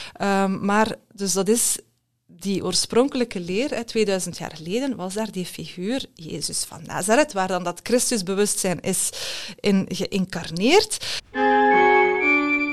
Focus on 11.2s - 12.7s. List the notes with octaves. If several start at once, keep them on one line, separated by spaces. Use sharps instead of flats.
C4 G#4 A6
F#3 C#7
D4 D7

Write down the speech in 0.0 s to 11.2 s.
Um, maar dus dat is die oorspronkelijke leer, 2000 jaar geleden, was daar die figuur Jezus van Nazareth, waar dan dat Christusbewustzijn is in geïncarneerd.